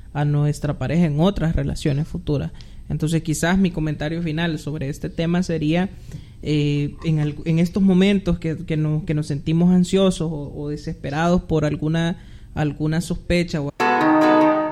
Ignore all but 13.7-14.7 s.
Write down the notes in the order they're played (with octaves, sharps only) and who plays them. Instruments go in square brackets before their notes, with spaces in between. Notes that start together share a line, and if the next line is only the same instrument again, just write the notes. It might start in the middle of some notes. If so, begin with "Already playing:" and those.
[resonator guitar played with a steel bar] G#3 B3 F#4 A4
[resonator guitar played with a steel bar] D#3 [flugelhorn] D#4
[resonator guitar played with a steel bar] G#3 B3 F#4 A4
D#3